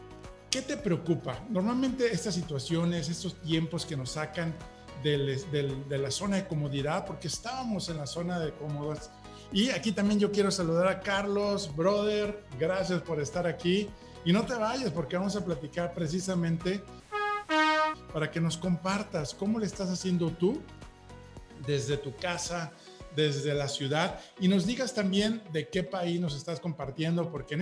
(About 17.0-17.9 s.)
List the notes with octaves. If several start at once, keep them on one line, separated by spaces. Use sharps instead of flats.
G#4
D#4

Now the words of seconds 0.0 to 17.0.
¿Qué te preocupa? Normalmente estas situaciones, estos tiempos que nos sacan de la zona de comodidad, porque estábamos en la zona de cómodos. Y aquí también yo quiero saludar a Carlos, brother, gracias por estar aquí. Y no te vayas porque vamos a platicar precisamente